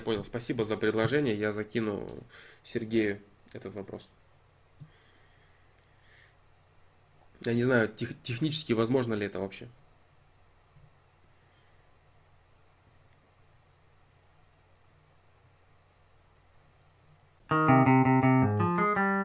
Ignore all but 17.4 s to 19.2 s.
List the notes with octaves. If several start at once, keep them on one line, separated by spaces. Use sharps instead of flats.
D#3
C3
C3
C3
C3
G#2
F3
G#3
G3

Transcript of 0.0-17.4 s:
понял. Спасибо за предложение. Я закину Сергею этот вопрос. Я не знаю, тех, технически возможно ли это вообще.